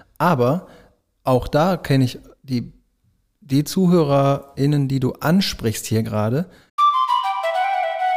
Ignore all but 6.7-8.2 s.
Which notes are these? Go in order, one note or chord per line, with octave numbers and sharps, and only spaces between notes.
D6
C6
B5
G5
E5
F#5
G5
F#5
E5
F#5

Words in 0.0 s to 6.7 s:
aber auch da kenne ich die, die ZuhörerInnen, die du ansprichst hier gerade,